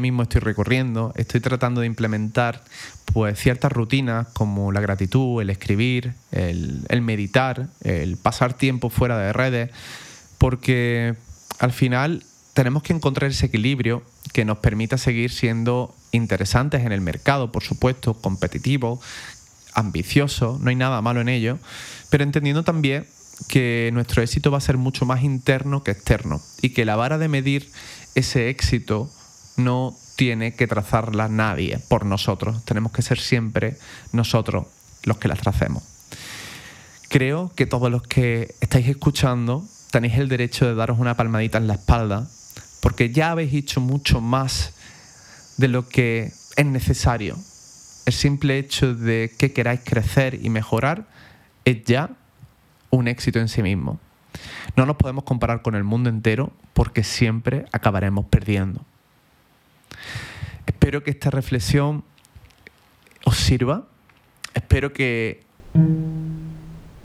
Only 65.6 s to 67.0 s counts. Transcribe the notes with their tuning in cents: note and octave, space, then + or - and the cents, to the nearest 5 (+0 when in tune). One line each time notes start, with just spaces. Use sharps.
D#3 +35